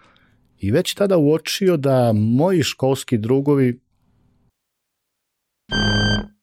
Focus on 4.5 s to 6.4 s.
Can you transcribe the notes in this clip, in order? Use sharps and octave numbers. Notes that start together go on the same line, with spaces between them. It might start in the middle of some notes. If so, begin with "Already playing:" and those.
D#1 G#2 G6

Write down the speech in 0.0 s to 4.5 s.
i već tada uočio da moji školski drugovi